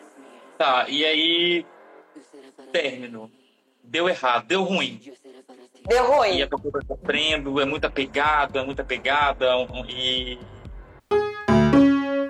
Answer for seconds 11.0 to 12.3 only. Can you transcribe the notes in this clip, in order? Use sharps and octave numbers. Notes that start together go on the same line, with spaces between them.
G#4
D2
C#4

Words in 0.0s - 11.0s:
Tá, e aí, término. Deu errado, deu ruim. Deu ruim. E a pessoa tá sofrendo, é muita pegada, muita pegada. E